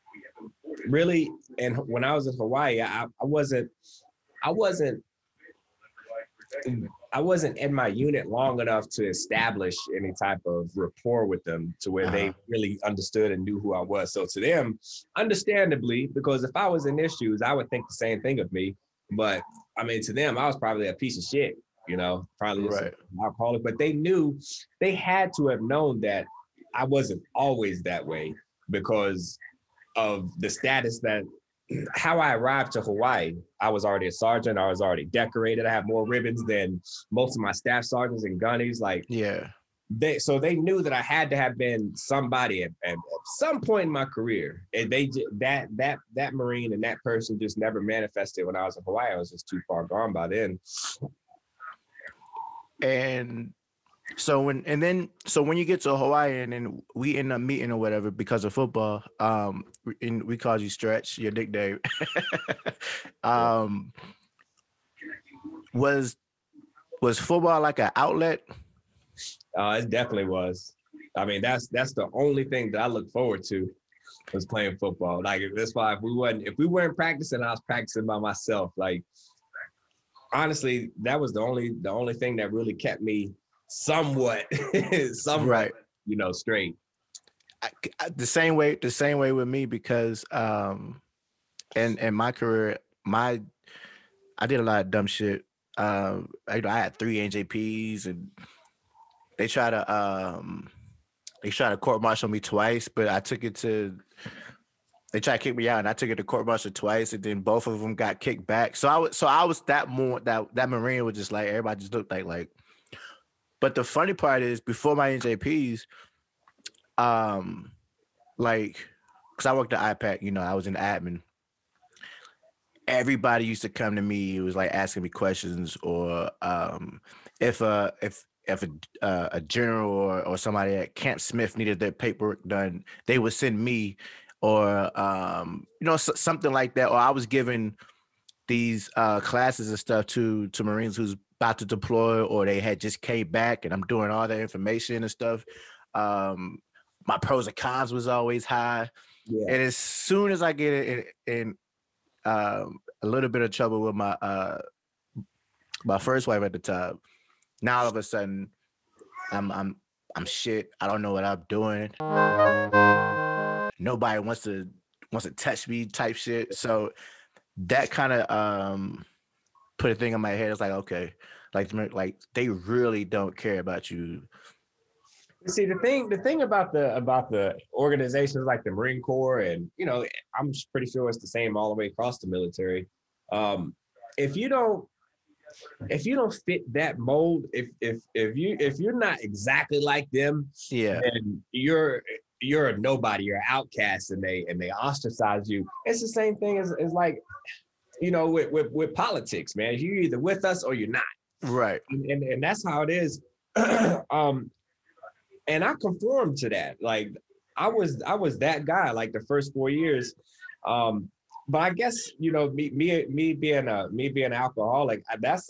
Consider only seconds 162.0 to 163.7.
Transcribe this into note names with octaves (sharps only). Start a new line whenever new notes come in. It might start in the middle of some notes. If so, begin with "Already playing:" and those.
Already playing: D#3
G#3
C5
G#2
D#5
C#5
G#2
G#2 C5
D#3
D#3
G#3